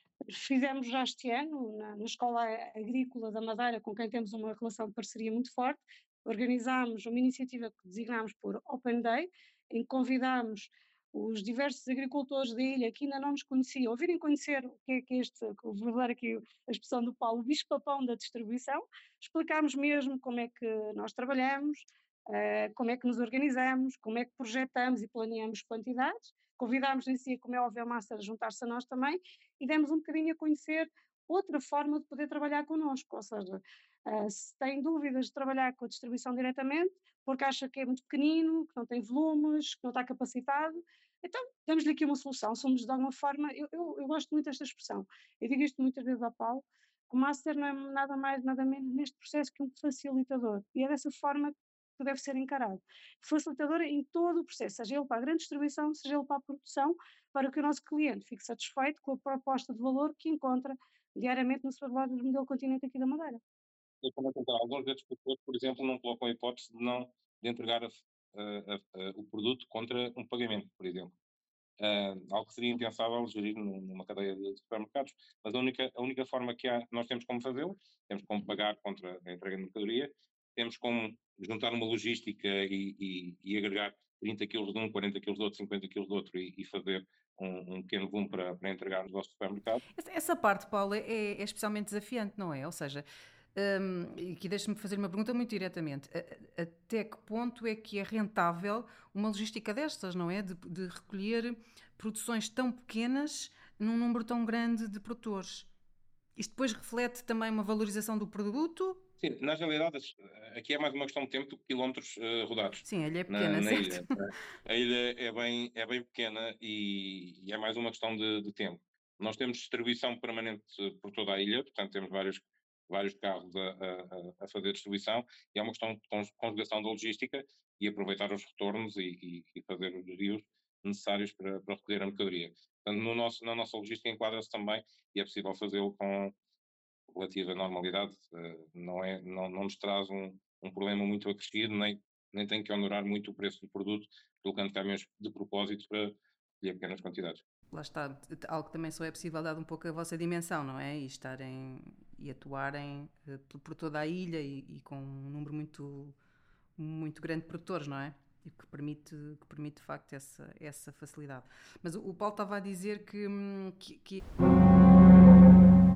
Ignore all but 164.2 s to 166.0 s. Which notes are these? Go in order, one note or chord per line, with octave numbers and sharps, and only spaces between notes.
G1 C#2 F3 F#3 C4